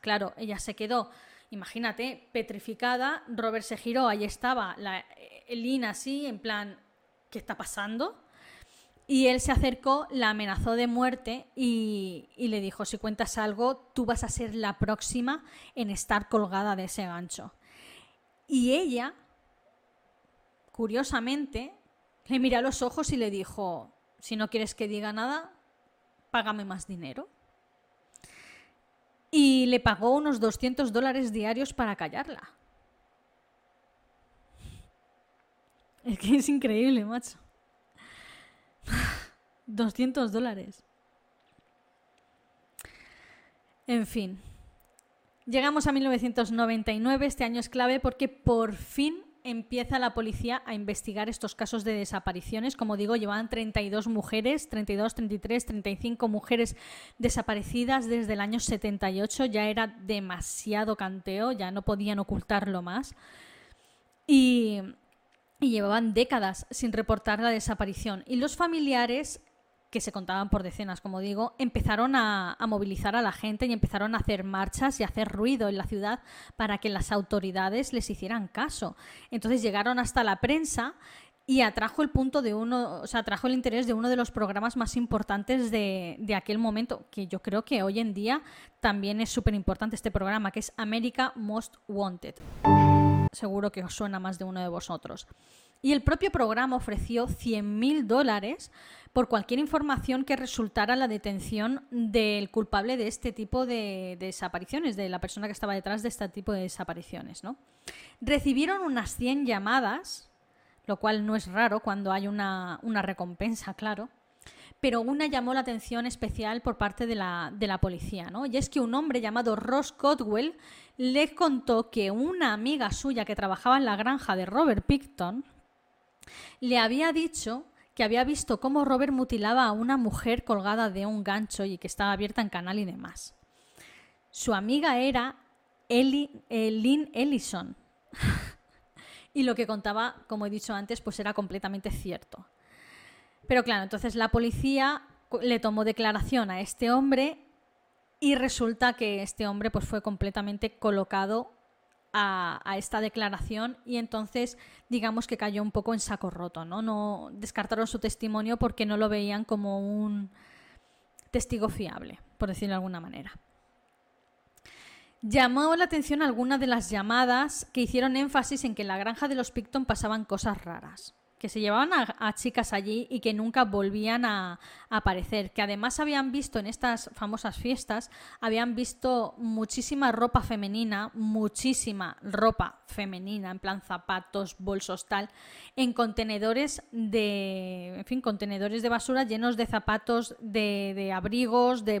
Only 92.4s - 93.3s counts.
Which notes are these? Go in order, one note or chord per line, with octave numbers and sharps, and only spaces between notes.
G2 D3 G3 D4 A5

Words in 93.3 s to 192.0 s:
Seguro que os suena más de uno de vosotros. Y el propio programa ofreció 100.000 dólares por cualquier información que resultara la detención del culpable de este tipo de, desapariciones, de la persona que estaba detrás de este tipo de desapariciones. ¿no? Recibieron unas 100 llamadas, lo cual no es raro cuando hay una, recompensa, claro, pero una llamó la atención especial por parte de la, policía, ¿no? Y es que un hombre llamado Ross Codwell le contó que una amiga suya que trabajaba en la granja de Robert Picton le había dicho que había visto cómo Robert mutilaba a una mujer colgada de un gancho y que estaba abierta en canal y demás. Su amiga era Ellie, eh, Lynn Ellison. y lo que contaba, como he dicho antes, pues era completamente cierto. Pero claro, entonces la policía le tomó declaración a este hombre y resulta que este hombre pues fue completamente colocado a, esta declaración y entonces digamos que cayó un poco en saco roto, ¿no? No descartaron su testimonio porque no lo veían como un testigo fiable, por decirlo de alguna manera. Llamó la atención algunas de las llamadas que hicieron énfasis en que en la granja de los Picton pasaban cosas raras que se llevaban a, chicas allí y que nunca volvían a, aparecer, que además habían visto en estas famosas fiestas, habían visto muchísima ropa femenina, muchísima ropa femenina, en plan zapatos, bolsos, tal, en contenedores de, en fin, contenedores de basura llenos de zapatos, de, de abrigos, de